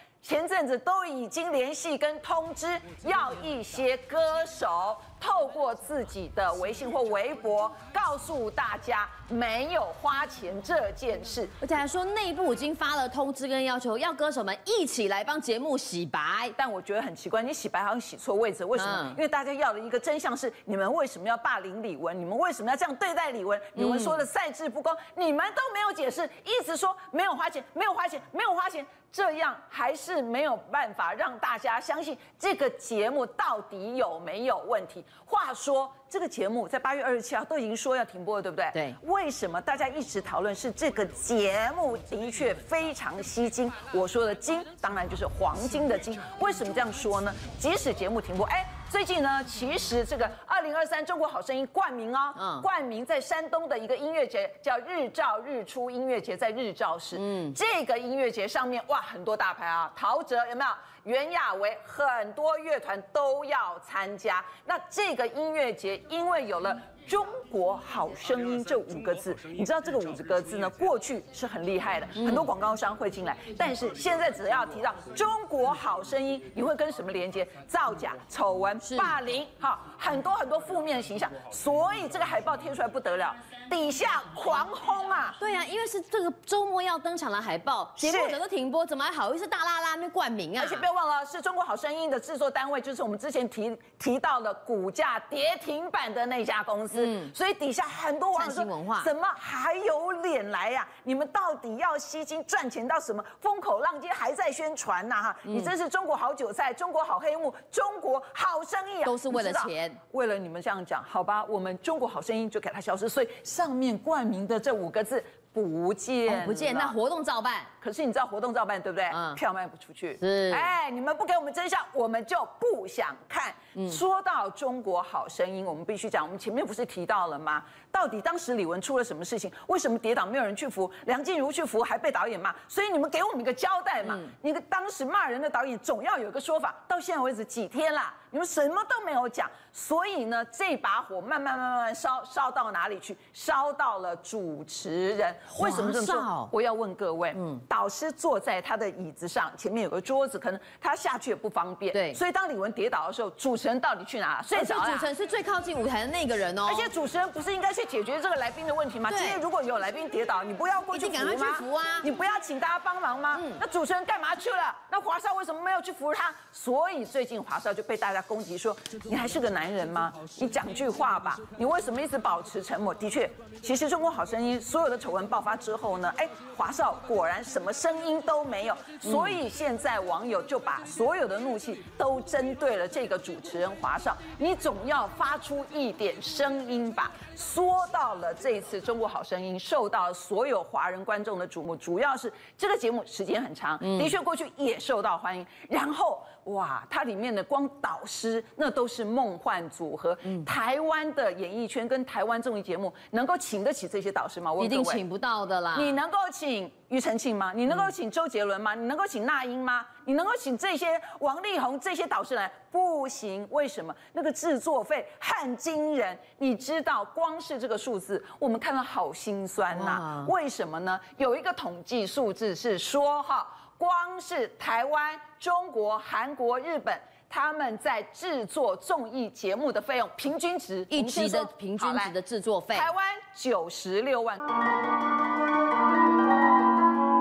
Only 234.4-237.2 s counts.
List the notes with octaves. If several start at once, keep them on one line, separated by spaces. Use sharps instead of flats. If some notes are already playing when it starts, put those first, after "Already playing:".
Already playing: D4
A#3 C#6
A#3 A#5 B5
D4 C#6
D4 C#6
D4
B5
D4
C#6
D4
A#3 B5
E4
A#5
A#3
G5
C#4
A#5
E4 B5
A#3
E4
C#4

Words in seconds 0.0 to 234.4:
前阵子都已经联系跟通知，要一些歌手透过自己的微信或微博告诉大家没有花钱这件事，而且还说内部已经发了通知跟要求，要歌手们一起来帮节目洗白。但我觉得很奇怪，你洗白好像洗错位置，为什么？因为大家要的一个真相是，你们为什么要霸凌李玟？你们为什么要这样对待李玟？李玟说的赛制不公，你们都没有解释，一直说没有花钱，没有花钱，没有花钱。这样还是没有办法让大家相信这个节目到底有没有问题。话说，这个节目在八月二十七号都已经说要停播了，对不对？对。为什么大家一直讨论是这个节目的确非常吸睛？我说的“金”当然就是黄金的“金”。为什么这样说呢？即使节目停播，哎。最近呢，其实这个二零二三中国好声音冠名啊、哦，冠名在山东的一个音乐节叫日照日出音乐节，在日照市。嗯，这个音乐节上面哇，很多大牌啊，陶喆有没有？袁娅维，很多乐团都要参加。那这个音乐节因为有了。中国好声音这五个字，你知道这个五个字呢？过去是很厉害的，很多广告商会进来。但是现在只要提到中国好声音，你会跟什么连接？造假、丑闻、霸凌，哈，很多很多负面的形象。所以这个海报贴出来不得了，底下狂轰啊！对啊，因为是这个周末要登场的海报，节目怎么都停播，怎么还好意思大拉拉那冠名啊？而且不要忘了，是中国好声音的制作单位，就是我们之前提提到的股价跌停板的那家公司。嗯，所以底下很多网友说，怎么还有脸来呀？你们到底要吸金赚钱到什么风口浪尖还在宣传呐？哈，你真是中国好韭菜，中国好黑幕，中国好生意啊，都是为了钱，为了你们这样讲，好吧？我们中国好声音就给它消失，所以上面冠名的这五个字。不见、哦，不见，那活动照办。可是你知道活动照办对不对？嗯，票卖不出去。是，哎，你们不给我们真相，我们就不想看。嗯，说到中国好声音，我们必须讲，我们前面不是提到了吗？到底当时李玟出了什么事情？为什么跌倒没有人去扶？梁静茹去扶还被导演骂，所以你们给我们一个交代嘛。嗯，你个当时骂人的导演总要有一个说法。到现在为止几天啦，你们什么都没有讲。所以呢，这把火慢慢慢慢烧烧到哪里去？烧到了主持人。为什么这么说？我要问各位，嗯，导师坐在他的椅子上，前面有个桌子，可能他下去也不方便。对，所以当李玟跌倒的时候，主持人到底去哪？睡着了。主持人是最靠近舞台的那个人哦。而且主持人不是应该去？解决这个来宾的问题吗？今天如果有来宾跌倒，你不要过去扶吗？扶啊！你不要请大家帮忙吗？嗯。那主持人干嘛去了？那华少为什么没有去扶他？所以最近华少就被大家攻击说：“你还是个男人吗？你讲句话吧！你为什么一直保持沉默？”的确，其实《中国好声音》所有的丑闻爆发之后呢，哎，华少果然什么声音都没有。所以现在网友就把所有的怒气都针对了这个主持人华少。你总要发出一点声音吧？说。说到了这一次《中国好声音》受到所有华人观众的瞩目，主要是这个节目时间很长，的确过去也受到欢迎。然后哇，它里面的光导师那都是梦幻组合。台湾的演艺圈跟台湾综艺节目能够请得起这些导师吗？我一定请不到的啦。你能够请？庾澄庆吗？你能够请周杰伦吗？你能够请那英吗？你能够请这些王力宏这些导师来？不行，为什么？那个制作费很惊人，你知道，光是这个数字，我们看了好心酸呐、啊。为什么呢？有一个统计数字是说，哈，光是台湾、中国、韩国、日本。他们在制作综艺节目的费用平均值，一集的平均值的制作费，台湾九十六万。